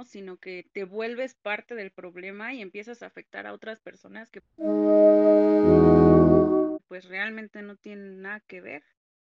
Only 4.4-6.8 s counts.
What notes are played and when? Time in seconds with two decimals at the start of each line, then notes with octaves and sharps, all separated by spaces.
4.61 G#3 D#4 D#5
5.64 E2 F#4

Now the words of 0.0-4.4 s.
Sino que te vuelves parte del problema y empiezas a afectar a otras personas que